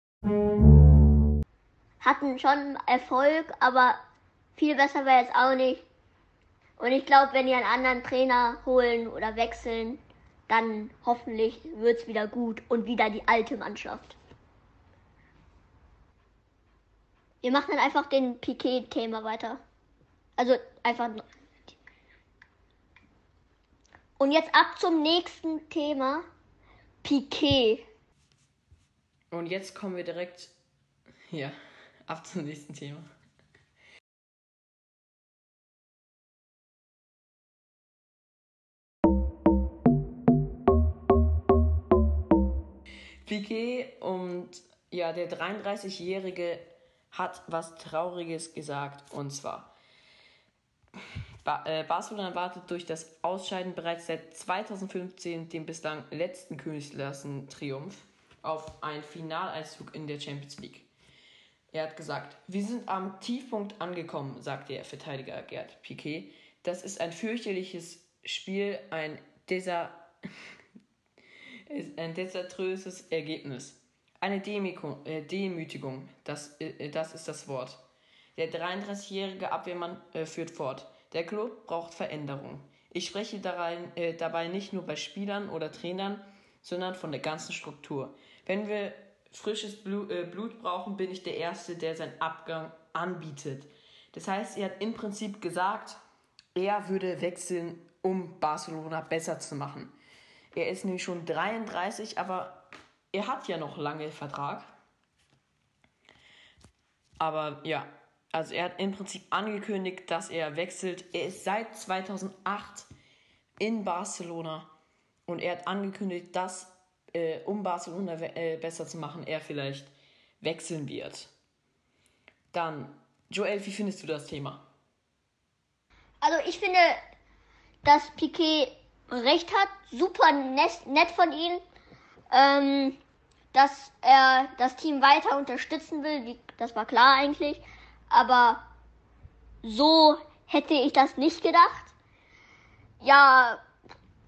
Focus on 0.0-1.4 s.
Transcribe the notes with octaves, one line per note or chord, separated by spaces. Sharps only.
G#3
D2